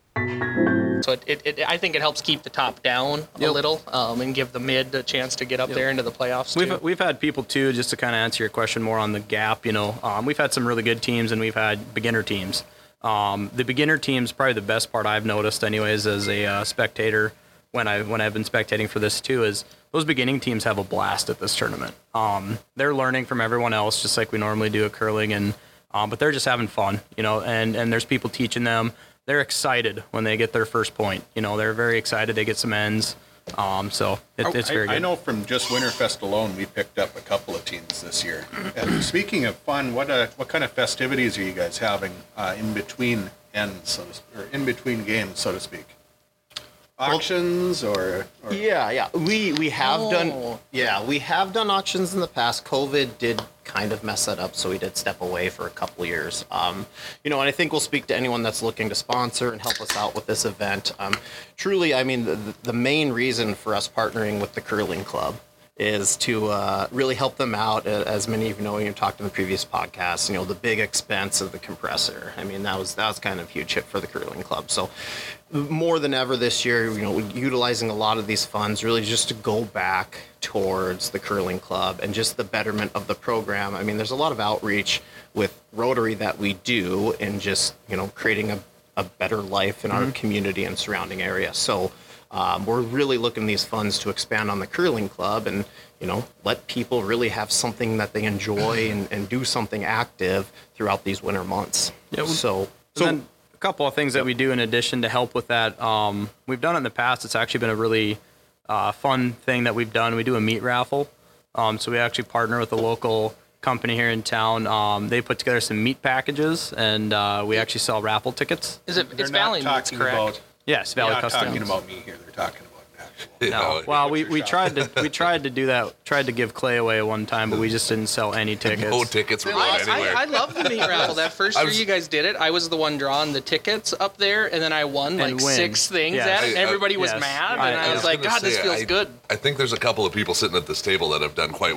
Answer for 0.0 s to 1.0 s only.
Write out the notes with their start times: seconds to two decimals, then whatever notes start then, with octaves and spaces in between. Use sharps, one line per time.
0.16 B2 A6 B6
0.41 G#6 A#6
0.54 F#3 A3 C4 E4
0.67 G6 A6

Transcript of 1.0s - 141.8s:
So it, it, it I think it helps keep the top down a little um, and give the mid a chance to get up there into the playoffs. too. We've we've had people too, just to kind of answer your question more on the gap. You know, um, we've had some really good teams and we've had beginner teams. Um, the beginner teams probably the best part I've noticed, anyways, as a uh, spectator when I when I've been spectating for this too, is those beginning teams have a blast at this tournament. Um, they're learning from everyone else, just like we normally do at curling, and um, but they're just having fun, you know. And and there's people teaching them. They're excited when they get their first point. You know, they're very excited. They get some ends. Um, so it, it's I, very good. I know from just Winterfest alone, we picked up a couple of teams this year. And speaking of fun, what uh, what kind of festivities are you guys having uh, in between ends, so to, or in between games, so to speak? Auctions or, or yeah, yeah, we we have done Oh. yeah we have done auctions in the past. COVID did kind of mess that up, so we did step away for a couple years. Um, you know, and I think we'll speak to anyone that's looking to sponsor and help us out with this event. Um, truly, I mean, the, the main reason for us partnering with the curling club is to uh, really help them out. Uh, As many of you know, you talked in the previous podcast. You know, the big expense of the compressor. I mean, that was that was kind of huge hit for the curling club. So, more than ever this year, you know, utilizing a lot of these funds really just to go back towards the curling club and just the betterment of the program. I mean, there's a lot of outreach with Rotary that we do in just you know creating a, a better life in our community and surrounding area. So. Um, we're really looking these funds to expand on the curling club and you know let people really have something that they enjoy and, and do something active throughout these winter months. Yeah, well- so So then couple of things that we do in addition to help with that. Um, we've done it in the past. It's actually been a really uh, fun thing that we've done. We do a meat raffle. Um, so we actually partner with a local company here in town. Um, they put together some meat packages, and uh, we actually sell raffle tickets. Is it? They're it's not Valley Meats, talking correct? about. Yes, They're Valley not Customs. talking about me here. They're talking about actual. You No. know, Well, we, we tried to we tried to do that. Tried to give Clay away one time, but we just didn't sell any tickets. no tickets were I, going anywhere. I, I love the meat raffle. That first I year you guys did it, I was the one drawing the tickets up there, and then I won like win. six things Yes. at it, and I- I- everybody was yes. mad, I- and I, I was was like, gonna God, this feels I- good. I think there's a couple of people sitting at this table that have done quite